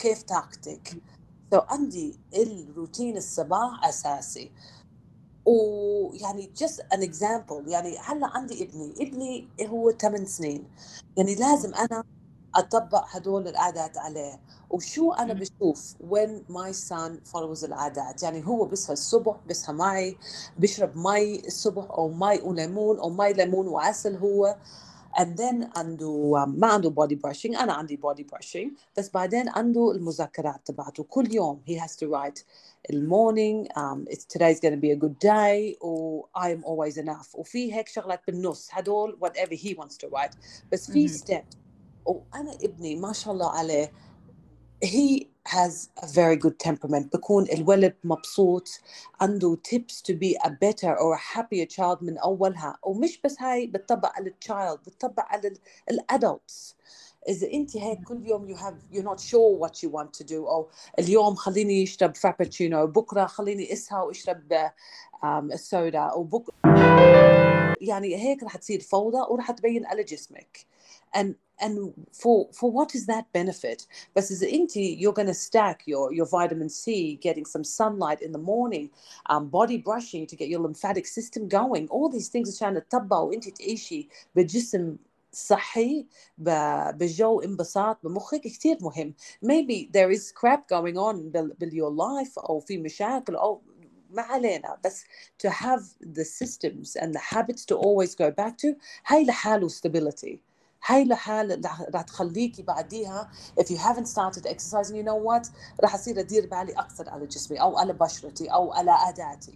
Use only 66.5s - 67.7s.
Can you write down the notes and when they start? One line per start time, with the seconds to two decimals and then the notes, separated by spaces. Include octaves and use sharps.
66.64 G2 E3 G3
66.81 B4
66.97 C5
67.14 D5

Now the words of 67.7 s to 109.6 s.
يعني هيك رح تصير فوضى ورح تبين على جسمك. And and for for what is that benefit بس إذا أنت you're going to stack your your vitamin C getting some sunlight in the morning um, body brushing to get your lymphatic system going all these things عشان تطبق وأنت تعيشي بجسم صحي ب- بجو انبساط بمخك كثير مهم maybe there is crap going on بال, بال your life أو في مشاكل أو ما علينا بس to have the systems and the habits to always go back to هاي لحاله stability هاي لحال رح رح تخليكي بعديها if you haven't started exercising you know what راح اصير ادير بالي أكثر على جسمي أو على بشرتي أو على